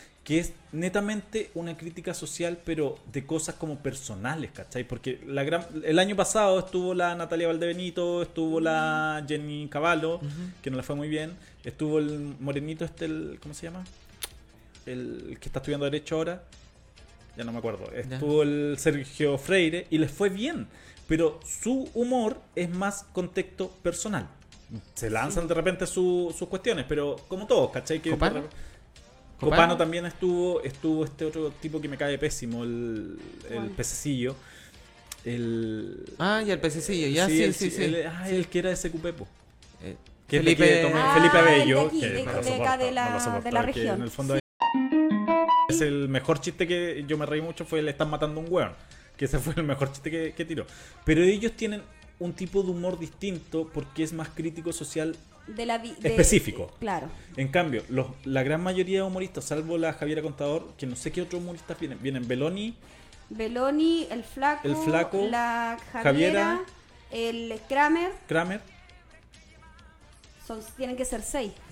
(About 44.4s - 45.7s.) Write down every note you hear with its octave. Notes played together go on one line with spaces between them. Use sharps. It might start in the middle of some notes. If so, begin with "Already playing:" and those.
A#5
C4
D#4
G#3
E4
B5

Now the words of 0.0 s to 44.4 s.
que es netamente una crítica social, pero de cosas como personales, ¿cachai? Porque la gran, el año pasado estuvo la Natalia Valdebenito, estuvo la Jenny Cavallo, que no le fue muy bien, estuvo el morenito este, el, ¿cómo se llama? El que está estudiando Derecho ahora, ya no me acuerdo, estuvo el Sergio Freire y les fue bien, pero su humor es más contexto personal. Se lanzan de repente su- sus cuestiones, pero como todos, ¿cachai? Que ¿Copano? repente- ¿Copano? Copano también estuvo, estuvo este otro tipo que me cae pésimo, el, pececillo. El. Ah, ya el pececillo, ya sí, el, sí, sí. El, ah, el que era de SQP, po. Eh, Que Felipe- Ah, Felipe el de Abello, aquí, que de- no acá la- no lo soporto, de la que región. en el fondo Sí.